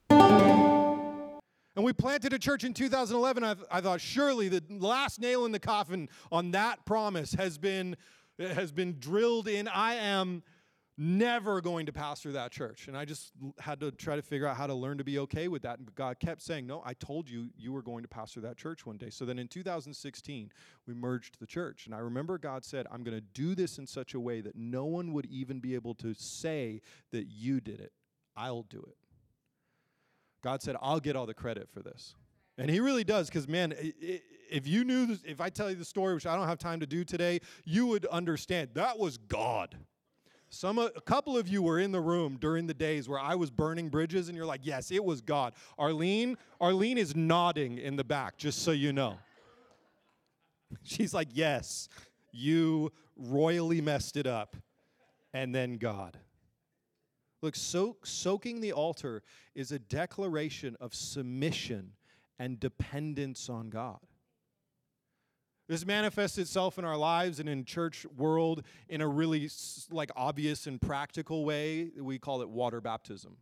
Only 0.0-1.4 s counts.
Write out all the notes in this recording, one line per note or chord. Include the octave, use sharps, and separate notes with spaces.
D4
G4
G#3
G3
D4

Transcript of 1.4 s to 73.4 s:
And we planted a church in 2011. I, I thought, surely the last nail in the coffin on that promise has been, has been drilled in. I am never going to pastor that church. And I just had to try to figure out how to learn to be okay with that. And God kept saying, No, I told you you were going to pastor that church one day. So then in 2016, we merged the church. And I remember God said, I'm going to do this in such a way that no one would even be able to say that you did it. I'll do it. God said, I'll get all the credit for this. And he really does, because man, if you knew, if I tell you the story, which I don't have time to do today, you would understand that was God. Some, a couple of you were in the room during the days where I was burning bridges, and you're like, yes, it was God. Arlene, Arlene is nodding in the back, just so you know. She's like, yes, you royally messed it up, and then God. Look, soak, soaking the altar is a declaration of submission and dependence on God. This manifests itself in our lives and in church world in a really like obvious and practical way. We call it water baptism.